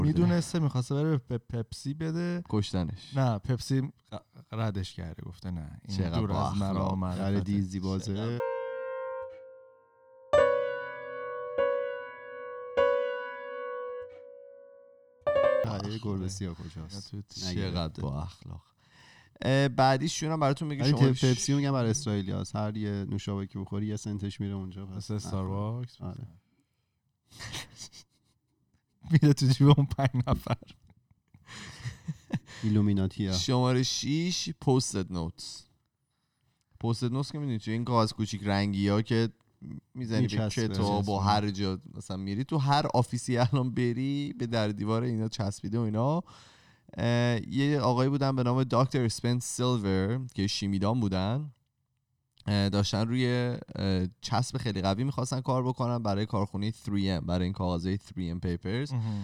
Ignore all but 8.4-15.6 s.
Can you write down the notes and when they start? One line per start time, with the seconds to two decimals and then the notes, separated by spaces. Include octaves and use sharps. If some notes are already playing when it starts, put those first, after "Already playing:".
Already playing: A#4 C5
10.33 D5
10.38 B4 C#5
11.58 B4 C#5
12.77 B4 C#5
15.27 D5
15.35 C#5
15.43 C5 D5